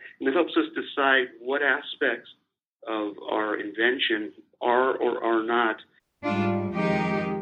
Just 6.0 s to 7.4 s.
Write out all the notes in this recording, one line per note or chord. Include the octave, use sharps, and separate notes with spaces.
G#2 G3 D4 F4
F2 D#3 G#3 D#4 G4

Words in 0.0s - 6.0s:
and it helps us decide what aspects of our invention are or are not